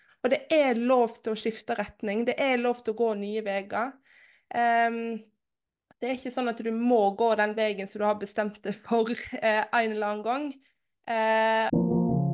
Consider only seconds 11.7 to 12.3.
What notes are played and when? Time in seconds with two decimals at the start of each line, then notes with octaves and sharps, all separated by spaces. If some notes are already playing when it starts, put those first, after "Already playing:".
11.72 F3 A#3
11.90 F3 A#3
12.09 C#3 F3